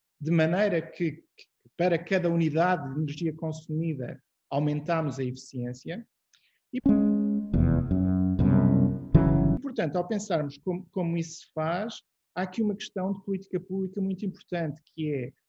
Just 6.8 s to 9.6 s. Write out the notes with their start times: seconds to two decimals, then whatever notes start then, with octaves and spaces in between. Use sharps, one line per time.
6.86 G#3 C#4
7.54 F1 E2
7.91 F#2
8.39 C2 F#2 B2
9.14 G1 C#3 E3 F#3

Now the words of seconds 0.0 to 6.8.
de maneira que, que para cada unidade de energia consumida aumentamos a eficiência. E,